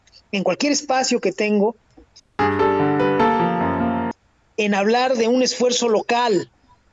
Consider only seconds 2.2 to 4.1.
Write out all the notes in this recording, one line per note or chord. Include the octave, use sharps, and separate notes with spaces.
G2 G#4
G3 A4
D3
G3 B4
A#3 A4
F3
F#2
A#3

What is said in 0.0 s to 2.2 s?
en cualquier espacio que tengo,